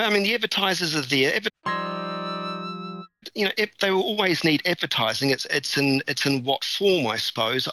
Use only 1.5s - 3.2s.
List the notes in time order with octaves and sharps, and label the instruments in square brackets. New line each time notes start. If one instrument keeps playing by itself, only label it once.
[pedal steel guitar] F3 G3 [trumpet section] D#4 D5 [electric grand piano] C6 G#6 A#6 [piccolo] E6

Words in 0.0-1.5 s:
I mean, the advertisers are there.